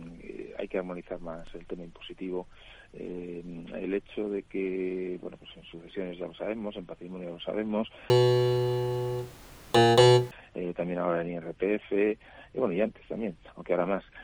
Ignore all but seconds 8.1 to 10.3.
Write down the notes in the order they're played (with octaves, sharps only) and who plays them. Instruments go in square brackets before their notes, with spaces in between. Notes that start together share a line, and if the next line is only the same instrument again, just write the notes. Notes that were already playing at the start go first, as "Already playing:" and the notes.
Already playing: [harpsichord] B2
A#2
B2